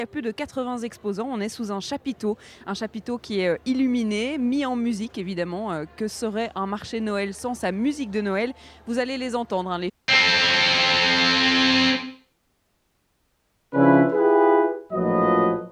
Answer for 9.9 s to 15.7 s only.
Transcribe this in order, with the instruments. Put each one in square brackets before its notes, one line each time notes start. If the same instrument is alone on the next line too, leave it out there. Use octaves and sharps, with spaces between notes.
[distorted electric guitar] C4 A4
[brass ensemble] C#3 F3 C#4 D4 E4 B4
E4 F4 G4 G#4 B4
A#1 A2 F3 F#3 B4 D#5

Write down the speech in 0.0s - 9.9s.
a plus de 80 exposants. On est sous un chapiteau, un chapiteau qui est euh, illuminé, mis en musique évidemment. Euh, que serait un marché Noël sans sa musique de Noël Vous allez les entendre, hein, les